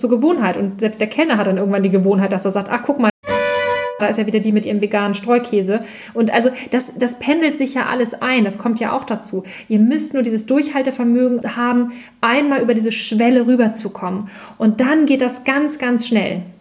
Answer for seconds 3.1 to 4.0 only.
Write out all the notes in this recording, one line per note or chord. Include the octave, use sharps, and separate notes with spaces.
B4 D5